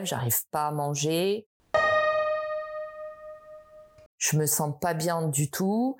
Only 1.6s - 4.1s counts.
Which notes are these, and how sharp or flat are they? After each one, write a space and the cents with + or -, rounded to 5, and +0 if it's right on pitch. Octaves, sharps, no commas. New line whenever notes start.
D#5 -20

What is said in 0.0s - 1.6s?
J'arrive pas à manger.